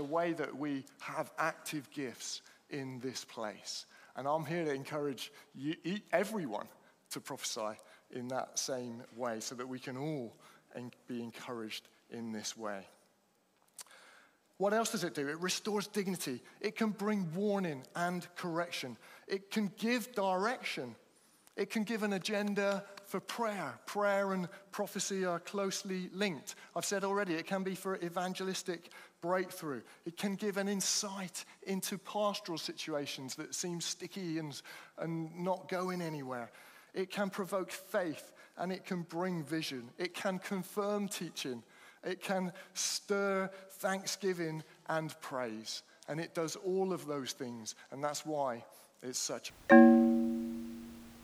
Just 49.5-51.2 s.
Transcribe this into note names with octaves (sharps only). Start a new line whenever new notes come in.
A#3 E4 C#5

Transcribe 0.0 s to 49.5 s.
way that we have active gifts in this place. And I'm here to encourage you, everyone to prophesy in that same way so that we can all be encouraged in this way. What else does it do? It restores dignity. It can bring warning and correction. It can give direction. It can give an agenda for prayer. Prayer and prophecy are closely linked. I've said already, it can be for evangelistic breakthrough. It can give an insight into pastoral situations that seem sticky and, and not going anywhere. It can provoke faith and it can bring vision. It can confirm teaching it can stir thanksgiving and praise. And it does all of those things. And that's why it's such